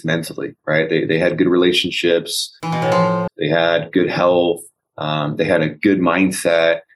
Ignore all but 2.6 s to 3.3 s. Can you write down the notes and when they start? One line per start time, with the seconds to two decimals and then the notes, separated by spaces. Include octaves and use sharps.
2.63 E3
2.72 B2
2.82 A2
2.92 F3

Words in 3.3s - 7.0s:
They had good health. Um, they had a good mindset.